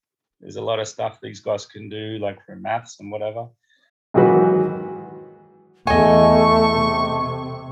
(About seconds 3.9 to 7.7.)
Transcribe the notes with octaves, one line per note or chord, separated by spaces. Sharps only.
G#2 D#3 E3 F#3 F#4 B4
E2 A3 D#5 G#5 C#6
C3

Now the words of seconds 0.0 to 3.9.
there's a lot of stuff these guys can do like for maths and whatever